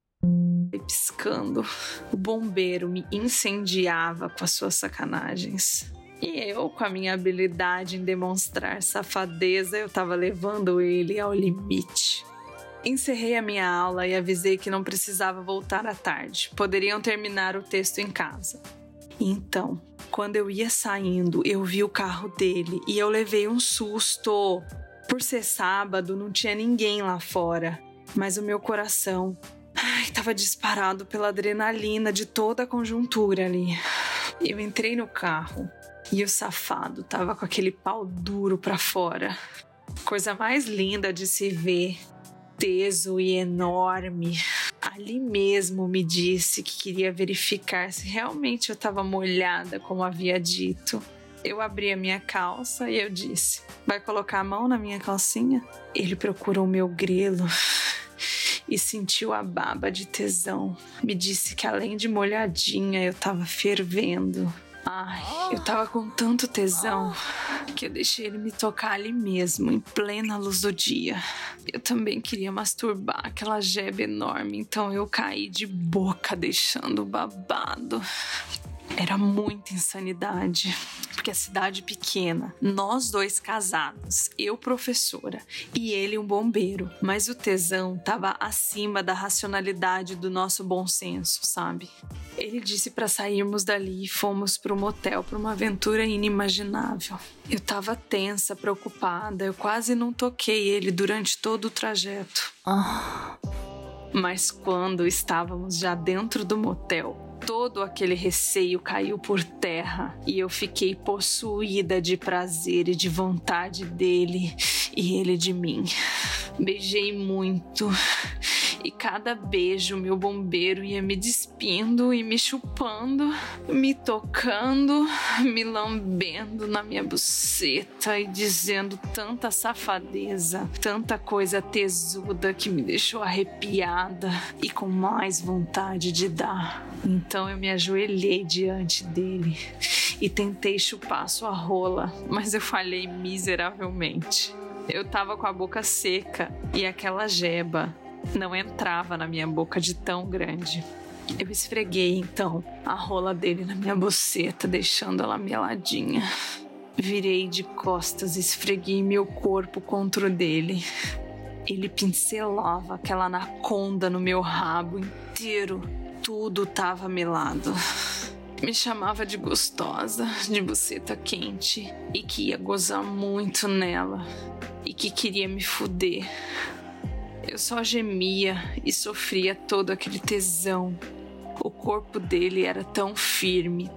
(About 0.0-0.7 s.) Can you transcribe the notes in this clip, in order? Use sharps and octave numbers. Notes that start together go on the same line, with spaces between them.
F3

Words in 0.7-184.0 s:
e piscando. O bombeiro me incendiava com as suas sacanagens. E eu, com a minha habilidade em demonstrar safadeza, eu estava levando ele ao limite. Encerrei a minha aula e avisei que não precisava voltar à tarde, poderiam terminar o texto em casa. Então, quando eu ia saindo, eu vi o carro dele e eu levei um susto. Por ser sábado, não tinha ninguém lá fora, mas o meu coração estava disparado pela adrenalina de toda a conjuntura ali. Eu entrei no carro e o safado tava com aquele pau duro pra fora. Coisa mais linda de se ver, teso e enorme. Ali mesmo me disse que queria verificar se realmente eu estava molhada, como havia dito. Eu abri a minha calça e eu disse: Vai colocar a mão na minha calcinha? Ele procurou meu grelo e sentiu a baba de tesão. Me disse que além de molhadinha, eu estava fervendo. Ai, eu tava com tanto tesão que eu deixei ele me tocar ali mesmo, em plena luz do dia. Eu também queria masturbar aquela jeba enorme, então eu caí de boca, deixando babado. Era muita insanidade porque a cidade pequena, nós dois casados, eu professora e ele um bombeiro, mas o tesão estava acima da racionalidade do nosso bom senso, sabe? Ele disse para sairmos dali e fomos para o motel para uma aventura inimaginável. Eu estava tensa, preocupada, eu quase não toquei ele durante todo o trajeto. Ah. Mas quando estávamos já dentro do motel, todo aquele receio caiu por terra e eu fiquei possuída de prazer e de vontade dele e ele de mim. Beijei muito e cada beijo meu bombeiro ia me despindo e me chupando, me tocando, me lambendo na minha buceta e dizendo tanta safadeza, tanta coisa tesuda que me deixou arrepiada e com mais vontade de dar. Então eu me ajoelhei diante dele e tentei chupar sua rola, mas eu falhei miseravelmente. Eu tava com a boca seca e aquela jeba não entrava na minha boca de tão grande. Eu esfreguei então a rola dele na minha boceta, deixando ela meladinha. Virei de costas e esfreguei meu corpo contra o dele. Ele pincelava aquela anaconda no meu rabo inteiro. Tudo tava melado. Me chamava de gostosa, de buceta quente e que ia gozar muito nela e que queria me fuder. Eu só gemia e sofria todo aquele tesão. O corpo dele era tão firme,